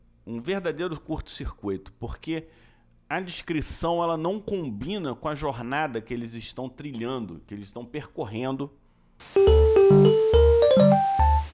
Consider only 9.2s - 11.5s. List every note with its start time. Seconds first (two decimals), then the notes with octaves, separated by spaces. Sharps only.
9.36 G4
9.47 D2 A4
9.76 G4
9.90 D3 G3
10.05 A4
10.34 D2 A#4
10.62 D5
10.71 C5
10.77 D3 G3 D5
10.92 G5
11.20 D2 A5